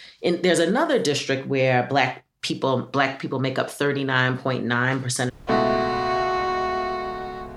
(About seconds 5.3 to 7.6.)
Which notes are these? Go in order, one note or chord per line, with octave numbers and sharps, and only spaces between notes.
C#2 B2 A3 E4 F#4